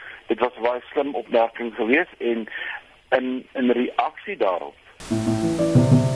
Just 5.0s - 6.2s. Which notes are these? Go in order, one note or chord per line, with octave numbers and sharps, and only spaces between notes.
A2
A2
E3
E3 D5
C3
C3